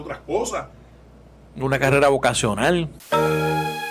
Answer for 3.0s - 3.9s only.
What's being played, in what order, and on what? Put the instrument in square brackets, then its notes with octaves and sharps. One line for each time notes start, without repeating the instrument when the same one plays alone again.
[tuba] D#2 [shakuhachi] A#4 [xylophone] D5 A#5 E6 [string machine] G#5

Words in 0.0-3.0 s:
otras cosas. Una carrera vocacional.